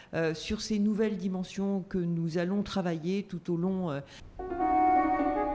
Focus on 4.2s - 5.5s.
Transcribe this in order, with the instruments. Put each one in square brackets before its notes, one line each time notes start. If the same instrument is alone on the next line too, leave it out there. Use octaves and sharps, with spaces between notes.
[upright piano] F#4
F4
[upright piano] D#4 [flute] F#4
[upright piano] D#4
F4
D4
D#4
D4
[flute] G#4